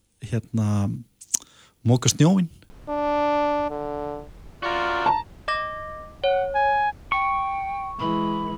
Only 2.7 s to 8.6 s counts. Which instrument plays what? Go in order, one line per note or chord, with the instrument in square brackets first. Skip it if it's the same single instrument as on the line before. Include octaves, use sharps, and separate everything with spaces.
[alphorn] D4
D3
[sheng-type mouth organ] F4 D5 [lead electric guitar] F#4 A#4
[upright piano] A5 A#5
[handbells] D#5 D6 A#6
[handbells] C#5 [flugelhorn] F#5
[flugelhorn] G#5
[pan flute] G5 [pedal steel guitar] C#6
[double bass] E3 G#3 [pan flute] B5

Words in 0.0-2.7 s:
hérna móka snjóin,